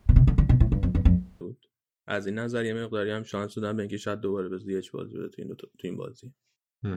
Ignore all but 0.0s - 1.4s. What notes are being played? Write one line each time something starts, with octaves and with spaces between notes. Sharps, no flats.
B2
C3
D3
D3
B2
A2
G2
F2
E2
F2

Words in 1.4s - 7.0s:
بود. از این نظر یه مقداری هم شانس دادم به اینکه شاید دوباره به زیش بازی بده تو این, تو این بازی.